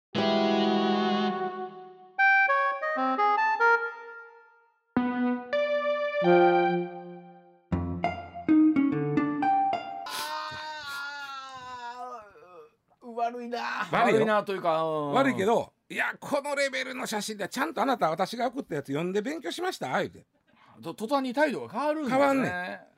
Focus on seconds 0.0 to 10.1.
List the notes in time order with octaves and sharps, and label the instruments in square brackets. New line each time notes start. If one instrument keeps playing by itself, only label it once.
[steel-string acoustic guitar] E3 G3 [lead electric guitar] G#3 [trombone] F#4
[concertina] G5
C#5
D#5
C4
G#4
A5
A#4
[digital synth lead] B3
D5
[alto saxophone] F3 [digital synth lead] G5
[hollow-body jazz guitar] F2
F5
D#4
C#4
D3
D4
G5
F5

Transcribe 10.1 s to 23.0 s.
あ悪いな。悪いよ。悪いなというか、うん。悪いけどいやこのレベルの写真ではちゃんとあなた私が送ったやつ読んで勉強しました言うて。と途端に態度が変わるんですね。変わんね